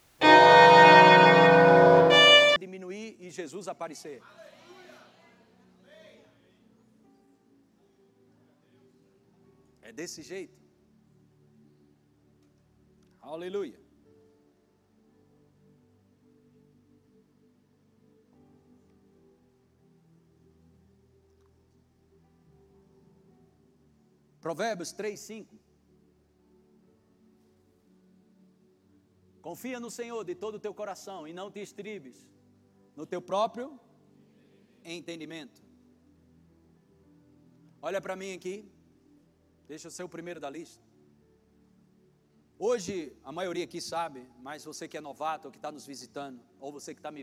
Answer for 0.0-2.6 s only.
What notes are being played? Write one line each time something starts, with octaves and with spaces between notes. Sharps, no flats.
F#2 C#3 E3 D#4
D5